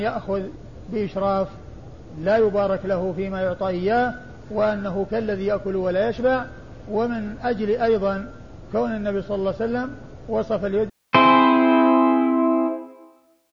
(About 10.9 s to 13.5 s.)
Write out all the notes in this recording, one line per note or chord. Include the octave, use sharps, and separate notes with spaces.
C4 E4 G#4 C5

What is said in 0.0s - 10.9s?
يأخذ بإشراف لا يبارك له فيما يعطى إياه وأنه كالذي يأكل ولا يشبع. ومن أجل أيضا كون النبي صلى الله عليه وسلم وصف اليد,